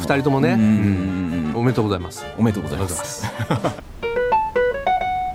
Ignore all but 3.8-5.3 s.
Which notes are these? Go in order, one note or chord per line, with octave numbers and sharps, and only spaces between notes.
A#4
B4
A5
B4
C#5
F#5
F#5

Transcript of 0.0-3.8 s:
二人ともねおめでとうございます。おめでとうございます。